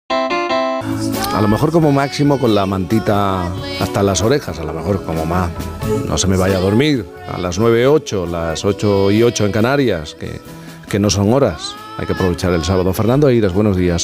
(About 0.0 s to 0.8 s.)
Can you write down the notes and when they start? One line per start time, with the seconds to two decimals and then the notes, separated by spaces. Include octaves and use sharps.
0.10 C4 E4
0.30 D4 F4
0.50 C4 E4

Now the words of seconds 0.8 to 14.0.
A lo mejor como máximo con la mantita hasta las orejas, a lo mejor como más. No se me vaya a dormir a las 9, 8, las 8 y 8 en Canarias, que, que no son horas. Hay que aprovechar el sábado. Fernando Eiras, buenos días.